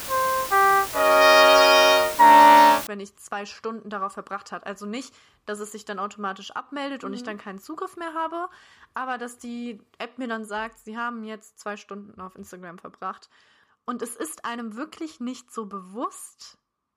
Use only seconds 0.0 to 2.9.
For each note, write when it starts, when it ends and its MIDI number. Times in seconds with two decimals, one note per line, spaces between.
0.10 0.45 72
0.51 0.82 67
0.96 2.08 61
0.96 2.12 66
0.96 2.12 70
0.96 2.12 75
2.20 2.76 57
2.20 2.76 61
2.20 2.76 62
2.20 2.75 82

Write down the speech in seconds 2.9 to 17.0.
wenn ich zwei Stunden darauf verbracht hat. Also nicht, dass es sich dann automatisch abmeldet und ich dann keinen Zugriff mehr habe, aber dass die App mir dann sagt, sie haben jetzt zwei Stunden auf Instagram verbracht. Und es ist einem wirklich nicht so bewusst,